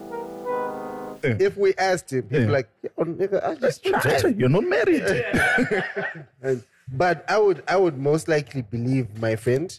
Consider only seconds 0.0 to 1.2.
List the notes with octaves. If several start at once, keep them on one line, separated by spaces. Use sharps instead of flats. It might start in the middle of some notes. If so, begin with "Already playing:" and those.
Already playing: A2 E3 G3 B3
A#4
C3 D#3 G#3 B3 B4